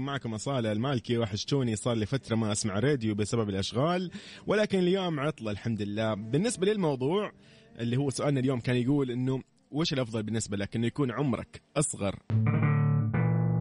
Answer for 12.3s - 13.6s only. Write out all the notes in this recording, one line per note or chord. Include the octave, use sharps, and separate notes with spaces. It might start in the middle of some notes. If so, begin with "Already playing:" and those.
Already playing: A2
D3
D#3
D3
A#2 E3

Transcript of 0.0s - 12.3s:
معكم أصالة المالكي. وحشتوني صار لي فترة ما أسمع راديو بسبب الأشغال ولكن اليوم عطلة الحمد لله. بالنسبة للموضوع اللي هو سؤالنا اليوم كان يقول إنه وش الأفضل بالنسبة لك؟ إنه يكون عمرك أصغر